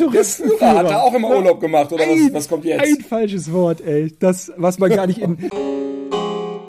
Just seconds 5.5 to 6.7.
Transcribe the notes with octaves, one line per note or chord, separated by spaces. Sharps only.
C#3 G3
F3 G#3 F#4 G4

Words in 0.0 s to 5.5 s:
Der Der Führer hat da auch immer Urlaub gemacht, oder was, was kommt jetzt? Ein falsches Wort, ey. Das, was man gar nicht in.